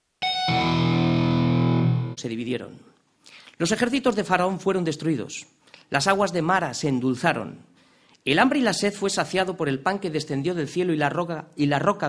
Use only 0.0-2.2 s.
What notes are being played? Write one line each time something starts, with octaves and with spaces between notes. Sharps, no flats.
F#5
B2 E3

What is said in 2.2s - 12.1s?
se dividieron. Los ejércitos de Faraón fueron destruidos. Las aguas de Mara se endulzaron. El hambre y la sed fue saciado por el pan que descendió del cielo y la roca, y la roca